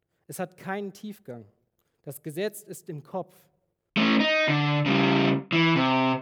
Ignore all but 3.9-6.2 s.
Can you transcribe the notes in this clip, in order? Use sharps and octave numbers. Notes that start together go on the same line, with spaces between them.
A3 C#4
D#4
D3
C#3 G3
E3
C3